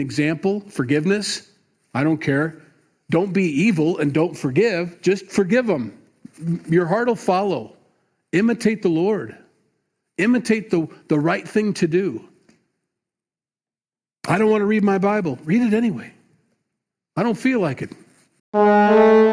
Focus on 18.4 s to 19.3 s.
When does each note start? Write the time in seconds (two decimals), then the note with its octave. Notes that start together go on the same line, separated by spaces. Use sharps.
18.55 G#3
18.89 A3